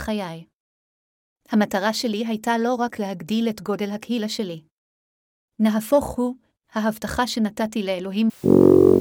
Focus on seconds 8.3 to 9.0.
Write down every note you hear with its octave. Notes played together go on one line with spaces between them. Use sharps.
F#1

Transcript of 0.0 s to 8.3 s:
חיי. המטרה שלי הייתה לא רק להגדיל את גודל הקהילה שלי. נהפוך הוא, ההבטחה שנתתי לאלוהים